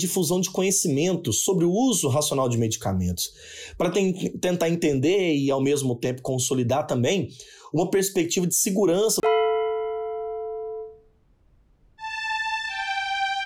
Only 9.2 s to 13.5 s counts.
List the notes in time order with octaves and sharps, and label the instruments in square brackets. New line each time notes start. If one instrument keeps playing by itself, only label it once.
[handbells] A4 F5 B5
[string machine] A5
G5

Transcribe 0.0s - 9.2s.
difusão de conhecimentos sobre o uso racional de medicamentos, para tentar entender e, ao mesmo tempo, consolidar também uma perspectiva de segurança